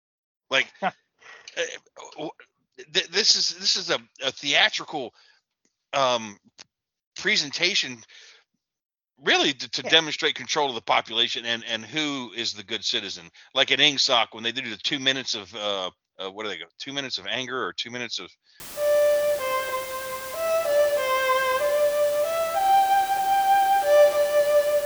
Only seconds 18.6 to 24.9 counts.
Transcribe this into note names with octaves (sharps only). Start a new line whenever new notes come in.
D5
C5
C5
E5
D5
C5
D5
E5
G5
G5
D5
D5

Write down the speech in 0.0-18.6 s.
Like this is this is a, a theatrical um presentation really to, to Yeah. demonstrate control of the population and and who is the good citizen like at ingsoc when they do the two minutes of uh, uh what do they go two minutes of anger or two minutes of